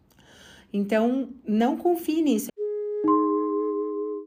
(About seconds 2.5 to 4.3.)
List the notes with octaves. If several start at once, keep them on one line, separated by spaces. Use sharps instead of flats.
G#4
D#4 C6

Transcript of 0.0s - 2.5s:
Então, não confie nisso.